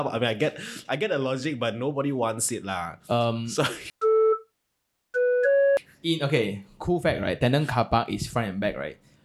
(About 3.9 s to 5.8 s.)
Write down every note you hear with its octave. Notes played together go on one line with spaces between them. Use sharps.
A4
B4
C#5